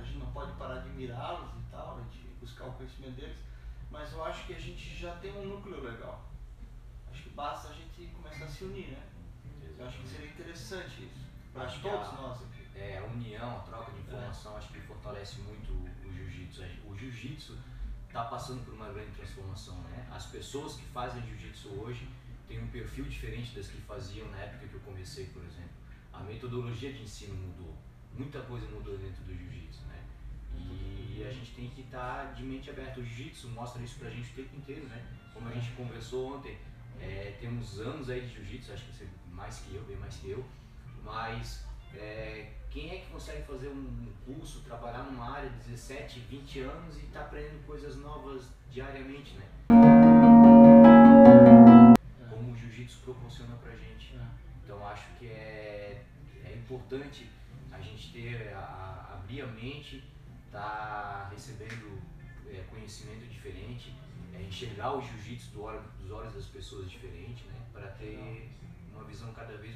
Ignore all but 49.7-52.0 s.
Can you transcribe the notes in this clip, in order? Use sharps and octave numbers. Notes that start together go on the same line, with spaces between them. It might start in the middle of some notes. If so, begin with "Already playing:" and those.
Already playing: F#2 A#3 D#4
D#3
D#4
A#3
F#2
D#3
E4 G#5
C#4
B2
A#3
E4